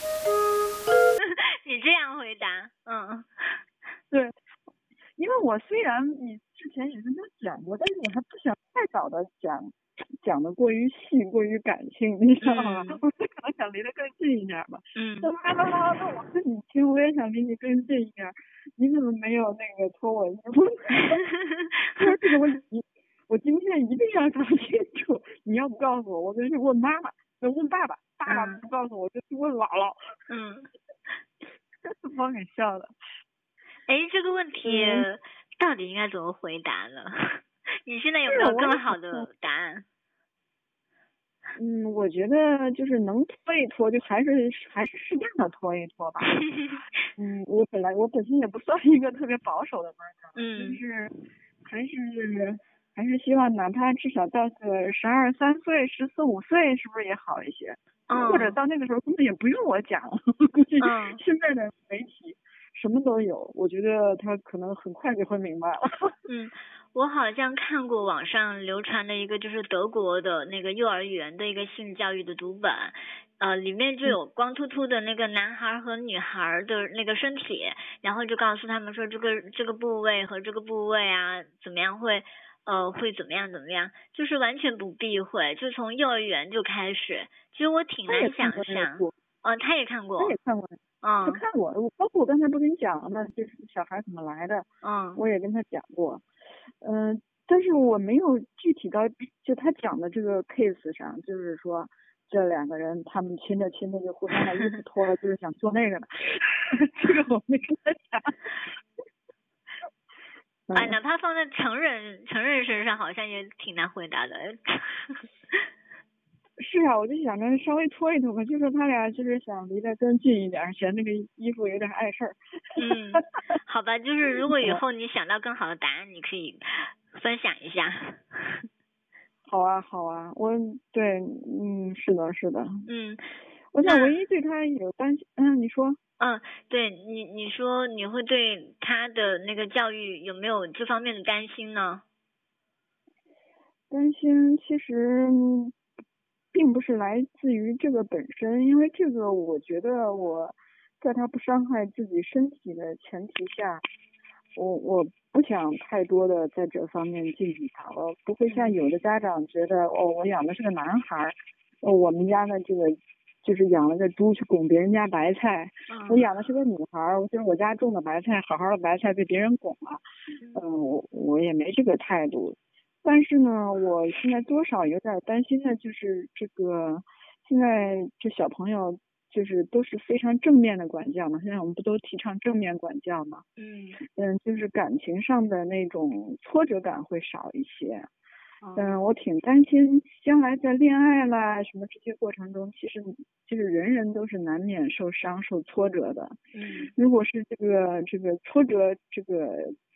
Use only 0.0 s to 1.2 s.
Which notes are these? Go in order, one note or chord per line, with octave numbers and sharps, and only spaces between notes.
D#5
G#4 D#5
A4 B4 F5